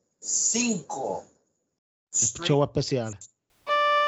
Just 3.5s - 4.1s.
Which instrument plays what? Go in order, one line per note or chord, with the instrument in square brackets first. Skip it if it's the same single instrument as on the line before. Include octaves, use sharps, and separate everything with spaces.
[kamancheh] D5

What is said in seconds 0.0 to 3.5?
Cinco. Show especiales.